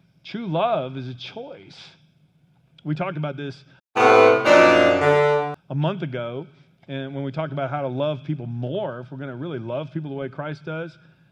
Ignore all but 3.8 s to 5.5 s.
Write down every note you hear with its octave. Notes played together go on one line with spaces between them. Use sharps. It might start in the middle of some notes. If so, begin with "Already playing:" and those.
A2 C3 B3
F#2 A#2 F3 D4 D#4 D5
D3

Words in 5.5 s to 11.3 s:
a month ago and when we talked about how to love people more if we're going to really love people the way christ does